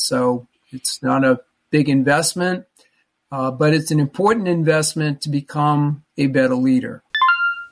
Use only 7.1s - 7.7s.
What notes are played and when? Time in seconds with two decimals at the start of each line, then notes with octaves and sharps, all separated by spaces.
7.15 A6
7.22 C6
7.28 F6